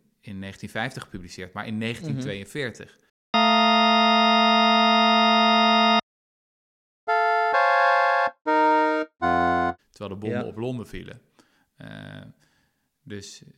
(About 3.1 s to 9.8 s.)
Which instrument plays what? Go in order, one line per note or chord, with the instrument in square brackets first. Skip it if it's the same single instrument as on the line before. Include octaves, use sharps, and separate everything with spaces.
[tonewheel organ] A3 F5 A#5 D#6
[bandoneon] A4 F5
C5 C#5 F5 G#5 A5
D#4 A#4
F2 F4 F#5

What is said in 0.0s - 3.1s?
in 1950 gepubliceerd, maar in 1942.